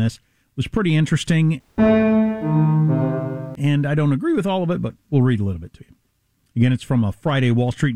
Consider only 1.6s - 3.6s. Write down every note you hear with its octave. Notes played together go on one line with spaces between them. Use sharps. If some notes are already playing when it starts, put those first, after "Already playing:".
A3
D#3
C3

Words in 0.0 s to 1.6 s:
this was pretty interesting,